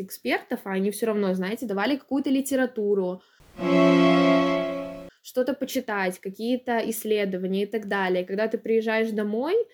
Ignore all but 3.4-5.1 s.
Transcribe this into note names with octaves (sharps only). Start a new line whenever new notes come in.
F3 C#4 E5